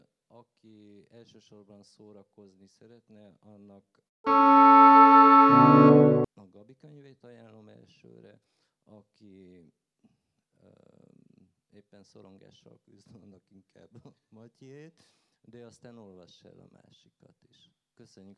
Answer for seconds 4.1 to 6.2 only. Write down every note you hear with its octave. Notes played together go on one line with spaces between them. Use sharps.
C#4 A4
B2 D3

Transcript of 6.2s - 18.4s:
a Gabi könyvét ajánlom elsőre. Aki éppen szorongással küzd, annak inkább a Matyét, de aztán olvass el a másikat is. Köszönjük